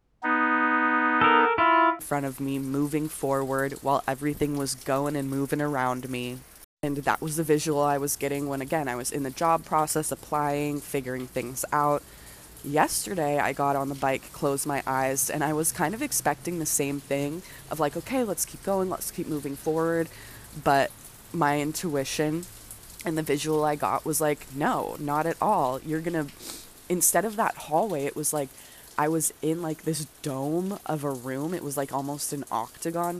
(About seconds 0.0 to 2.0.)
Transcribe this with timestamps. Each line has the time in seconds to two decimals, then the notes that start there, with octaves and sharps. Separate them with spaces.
0.23 B3 D#4
1.21 A4 A#4
1.58 E4 F4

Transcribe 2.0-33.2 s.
front of me moving forward while everything was going and moving around me. And that was the visual I was getting when, again, I was in the job process, applying, figuring things out. Yesterday, I got on the bike, closed my eyes, and I was kind of expecting the same thing of like, okay, let's keep going, let's keep moving forward. But my intuition and the visual I got was like, no, not at all. You're gonna, instead of that hallway, it was like, I was in like this dome of a room. It was like almost an octagon